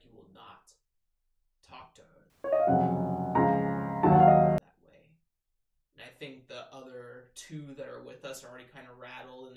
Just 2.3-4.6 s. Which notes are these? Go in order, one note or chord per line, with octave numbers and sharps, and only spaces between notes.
C#5
D#5
F5
F1 F2 C#3 F#3 F#5
C#2 C#3 F3 A#5
D#2 D#3 F#3 A5
F#5
F5
D#5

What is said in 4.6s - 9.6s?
that way. And I think the other two that are with us are already kind of rattled, and